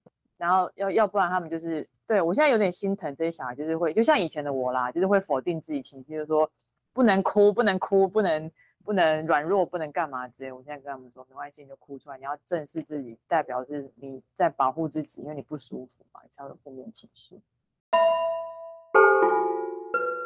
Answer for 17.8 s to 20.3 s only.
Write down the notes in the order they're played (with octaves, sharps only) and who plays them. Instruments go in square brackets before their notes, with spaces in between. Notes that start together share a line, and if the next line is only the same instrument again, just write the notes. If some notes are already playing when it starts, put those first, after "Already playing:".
[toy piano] E5 B5
G4 A4 C5 G#5 A5
F4 F#4 G#5
B4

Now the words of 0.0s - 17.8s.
然后要要不然他们就是对我现在有点心疼这些小孩，就是会就像以前的我啦，就是会否定自己情绪，就是说不能哭，不能哭，不能。不能软弱，不能干嘛之类。我现在跟他们说，没关系，你就哭出来。你要正视自己，代表是你在保护自己，因为你不舒服嘛，你才有负面情绪。